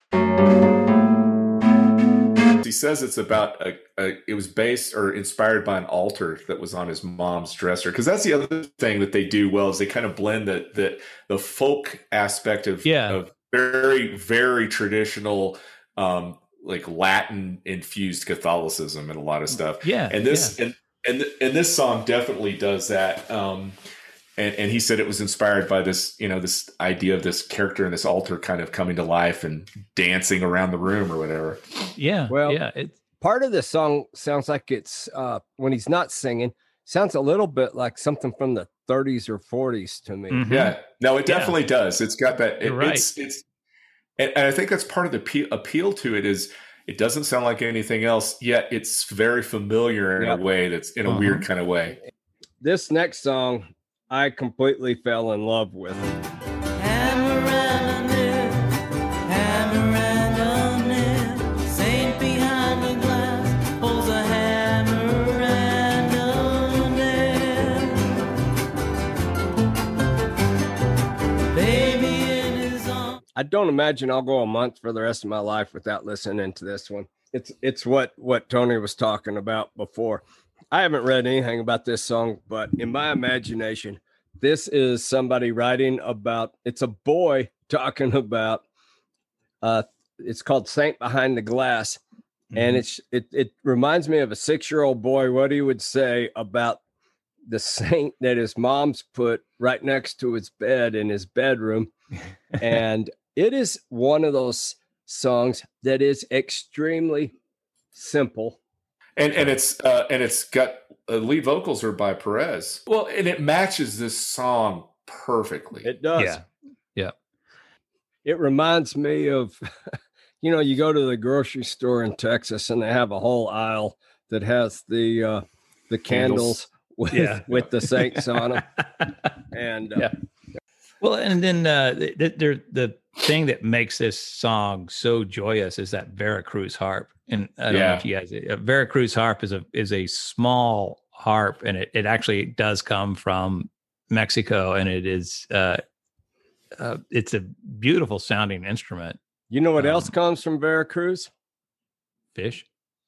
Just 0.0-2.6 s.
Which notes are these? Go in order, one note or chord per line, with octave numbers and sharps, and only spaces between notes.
F#2 A3
G2
A3
A#3
G#2
A2
A2 B3
B3
G#2 A#3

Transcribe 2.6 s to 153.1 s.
He says it's about a, a it was based or inspired by an altar that was on his mom's dresser. Because that's the other thing that they do well is they kind of blend that that the folk aspect of Yeah. of very very traditional um like Latin infused Catholicism and a lot of stuff. Yeah, and this and and and this song definitely does that. Um, and, and he said it was inspired by this, you know, this idea of this character and this altar kind of coming to life and dancing around the room or whatever. Yeah. Well, yeah. It, Part of the song sounds like it's uh, when he's not singing, sounds a little bit like something from the 30s or 40s to me. mhm. Yeah, no, it Yeah. definitely does. It's got that. It, right. It's it's, and, and I think that's part of the pe- appeal to it is it doesn't sound like anything else, yet it's very familiar in Yep. a way that's in a Uh-huh. weird kind of way. This next song, I completely fell in love with. I don't imagine I'll go a month for the rest of my life without listening to this one. It's it's what what Tony was talking about before. I haven't read anything about this song, but in my imagination, this is somebody writing about it's a boy talking about uh it's called Saint Behind the Glass. And it's it it reminds me of a six-year-old boy, what he would say about the saint that his mom's put right next to his bed in his bedroom and it is one of those songs that is extremely simple. And and it's uh, and it's got uh, lead vocals are by Perez. Well, and it matches this song perfectly. It does. Yeah. Yeah. It reminds me of, you know, you go to the grocery store in Texas and they have a whole aisle that has the uh, the candles, Candles. with Yeah. with the saints on them, and uh, Yeah. Well, and then uh, the, the, the thing that makes this song so joyous is that Veracruz harp. And I don't know if you guys, a Veracruz harp is a is a small harp, and it, it actually does come from Mexico, and it is uh, uh, it's a beautiful sounding instrument. you know what else Um, comes from Veracruz? Fish